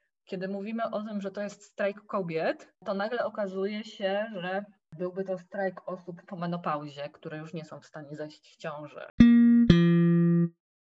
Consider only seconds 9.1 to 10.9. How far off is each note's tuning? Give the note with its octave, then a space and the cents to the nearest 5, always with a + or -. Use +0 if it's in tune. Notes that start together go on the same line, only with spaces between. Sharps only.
A#3 +20
F3 -40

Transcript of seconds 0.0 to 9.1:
Kiedy mówimy o tym, że to jest strajk kobiet, to nagle okazuje się, że Byłby to strajk osób po menopauzie, które już nie są w stanie zajść w ciążę,